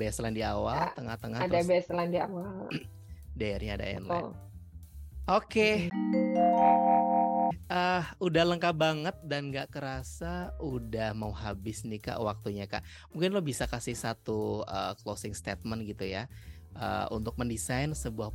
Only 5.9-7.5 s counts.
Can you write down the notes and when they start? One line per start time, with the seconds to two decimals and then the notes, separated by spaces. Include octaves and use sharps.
5.91 G3 A#3 D#4
6.13 C5
6.35 F5
6.53 A#5
6.58 G5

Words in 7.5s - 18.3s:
uh, udah lengkap banget dan gak kerasa udah mau habis nih kak waktunya kak. Mungkin lo bisa kasih satu uh, closing statement gitu ya uh, untuk mendesain sebuah